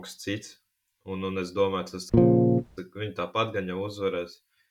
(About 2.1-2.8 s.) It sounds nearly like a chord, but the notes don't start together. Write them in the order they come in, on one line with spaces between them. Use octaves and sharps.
A#2 F3 C#3